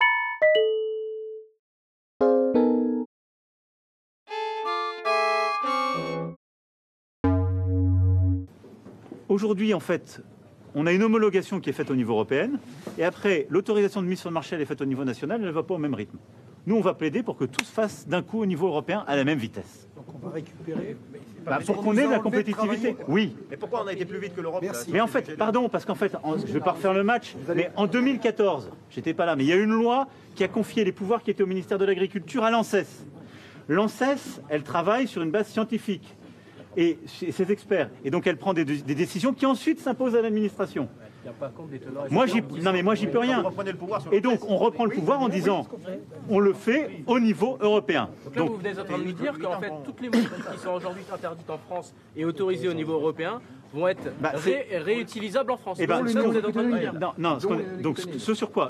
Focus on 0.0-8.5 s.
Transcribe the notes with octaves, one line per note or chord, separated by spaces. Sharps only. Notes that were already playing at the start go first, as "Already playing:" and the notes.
A#5 B5 A6 C#7 F#7
D#5 B6
A4 F#7
C4 G#4 C5 D5 F5
B3 D#4 A4 A#4 G#5
G#4 A4
F4 D6
A3 G#4 E5 G#5 C6 D6
C4 C#4 C#6
C#2 E3
F#2